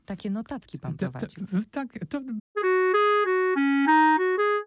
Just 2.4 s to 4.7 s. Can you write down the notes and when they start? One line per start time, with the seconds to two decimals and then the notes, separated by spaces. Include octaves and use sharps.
2.57 G#4
2.63 F#4
2.94 G#4
3.25 F#4
3.56 C#4
3.87 D#4
4.18 F#4
4.38 G#4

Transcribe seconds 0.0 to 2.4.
Takie notatki pan prowadził. Tak, to,